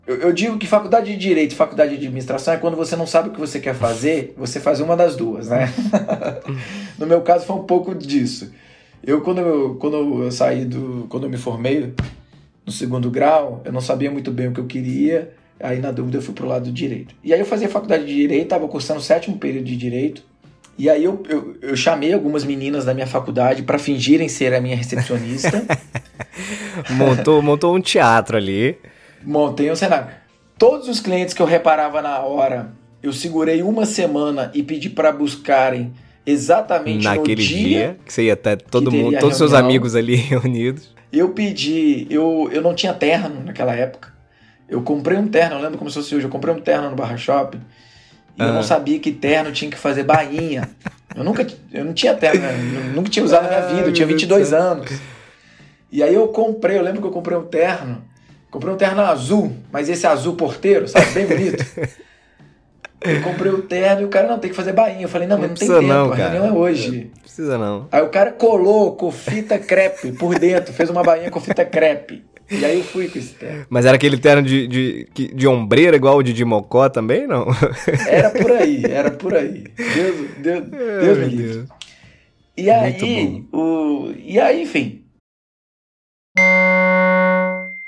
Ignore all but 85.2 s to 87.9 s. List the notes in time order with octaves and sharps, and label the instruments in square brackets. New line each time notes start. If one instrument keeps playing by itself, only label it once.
[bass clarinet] F#3 [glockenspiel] C7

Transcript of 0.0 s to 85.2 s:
Eu, eu digo que faculdade de Direito e faculdade de Administração é quando você não sabe o que você quer fazer, você faz uma das duas, né? no meu caso foi um pouco disso. Eu quando eu, quando eu saí do, quando eu me formei, no segundo grau, eu não sabia muito bem o que eu queria, aí na dúvida eu fui pro lado do direito. E aí eu fazia faculdade de direito, estava cursando o sétimo período de direito, e aí eu, eu, eu chamei algumas meninas da minha faculdade para fingirem ser a minha recepcionista. montou, montou um teatro ali. Montei um cenário. Todos os clientes que eu reparava na hora, eu segurei uma semana e pedi para buscarem exatamente naquele dia, dia que você ia ter todo mundo, todos os seus amigos ali reunidos. Eu pedi, eu, eu não tinha terno naquela época. Eu comprei um terno, eu lembro como se fosse hoje, eu comprei um terno no Barra Shopping e ah. eu não sabia que terno tinha que fazer bainha. Eu nunca, eu não tinha terno, né? nunca tinha usado na minha vida, eu tinha 22 anos. E aí eu comprei, eu lembro que eu comprei um terno, comprei um terno azul, mas esse azul porteiro, sabe, bem bonito. Eu comprei o terno e o cara não tem que fazer bainha. Eu falei, não, não mas não tem tempo, não, a reunião é hoje. Não precisa não. Aí o cara colou com fita crepe por dentro, fez uma bainha com fita crepe. E aí eu fui com esse terno. Mas era aquele terno de, de, de ombreira igual o de Dimocó também, não? Era por aí, era por aí. Deus, Deus, Deus me livre. E aí, o, e aí, enfim.